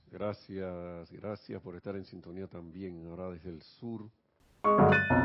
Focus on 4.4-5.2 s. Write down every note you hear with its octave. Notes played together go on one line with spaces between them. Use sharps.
G#3 C#6
G2 D3 F#3 G#3
F#6 A6 D#7
B1 F2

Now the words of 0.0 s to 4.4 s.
Gracias, gracias por estar en sintonía también, ahora desde el sur,